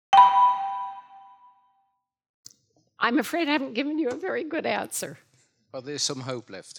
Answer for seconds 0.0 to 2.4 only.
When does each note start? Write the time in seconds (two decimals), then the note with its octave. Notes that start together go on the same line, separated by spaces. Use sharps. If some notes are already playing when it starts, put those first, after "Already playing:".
0.13 G5 B5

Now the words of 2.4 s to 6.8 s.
I'm afraid I haven't given you a very good answer. Well, there's some hope left.